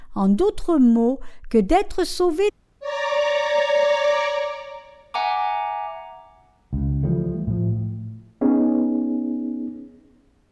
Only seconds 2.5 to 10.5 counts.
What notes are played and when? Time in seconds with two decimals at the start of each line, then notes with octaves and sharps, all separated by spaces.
2.80 C#5 D5 A#5 D6
5.14 E5 F#5 G#5 A#5 D6
6.73 C#2
7.03 E3 F3 G3 A3
7.47 A2 F3
8.41 B3 C#4 D#4 G#4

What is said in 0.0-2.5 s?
en d'autres mots, que d'être sauvé